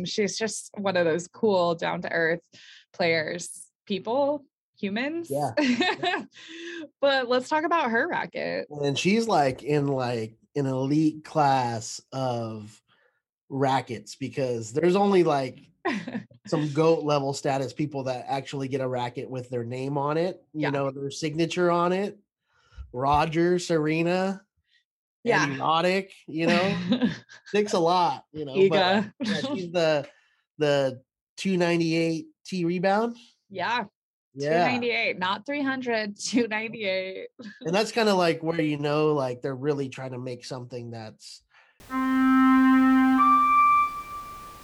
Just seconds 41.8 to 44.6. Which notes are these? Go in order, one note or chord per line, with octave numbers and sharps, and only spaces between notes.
C4
D6